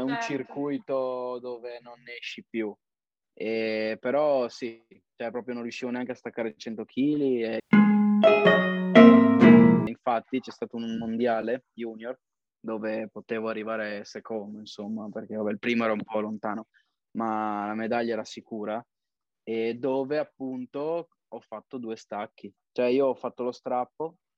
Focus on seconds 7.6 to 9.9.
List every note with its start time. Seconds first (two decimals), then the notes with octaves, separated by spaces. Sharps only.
7.73 G#3
8.24 G#4 E5
8.45 F#3 D#5
8.95 A2 A#3 C4 A#4 E5
9.40 C2 F2 A#2 G#3 A#3 E4